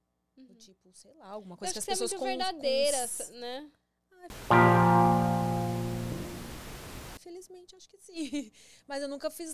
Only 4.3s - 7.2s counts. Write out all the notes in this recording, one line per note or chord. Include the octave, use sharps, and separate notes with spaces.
A#2 F3 G4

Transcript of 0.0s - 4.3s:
Do Tipo, sei lá, alguma Eu coisa acho que as que você é pessoas muito com- verdadeira, com- né? Ah,